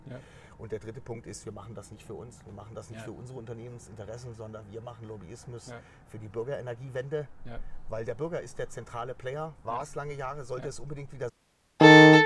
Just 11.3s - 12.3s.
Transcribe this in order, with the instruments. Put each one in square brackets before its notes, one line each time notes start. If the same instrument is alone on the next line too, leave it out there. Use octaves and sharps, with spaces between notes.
[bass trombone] D#3 [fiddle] A4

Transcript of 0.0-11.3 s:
Ja. Und der dritte Punkt ist, wir machen das nicht für uns. Wir machen das nicht ja. für unsere Unternehmensinteressen, sondern wir machen Lobbyismus ja. für die Bürgerenergiewende, weil der Bürger ist der zentrale Player, war es lange Jahre, sollte es unbedingt wieder